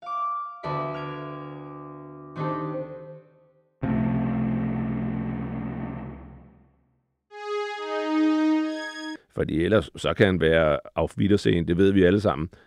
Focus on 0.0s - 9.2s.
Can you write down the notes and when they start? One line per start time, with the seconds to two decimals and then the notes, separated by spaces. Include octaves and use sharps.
0.02 F5 D6
0.63 D2 B3 A4 D5 E5 B6
0.94 F6 G#6 D7
2.36 D#3 C4 D4 D#4 G4 A4
3.82 C#2 C3 F3 A3
7.30 G#4
7.78 D#4
8.62 G#6